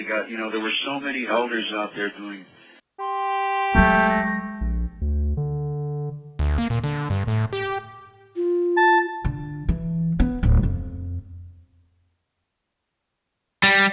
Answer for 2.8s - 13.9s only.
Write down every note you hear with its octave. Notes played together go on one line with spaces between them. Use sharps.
G4 C6
F#3 G#3 A3 G6
A#6
A#1
D2
D3
D2
A#3
A#2
D3
G2
A2
G4
F4
A5
D3
E3
B3
D1
F2
G3